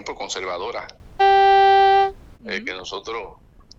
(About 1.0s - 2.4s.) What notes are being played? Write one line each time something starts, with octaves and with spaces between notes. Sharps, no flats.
G4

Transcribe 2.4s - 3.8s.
eh, que nosotros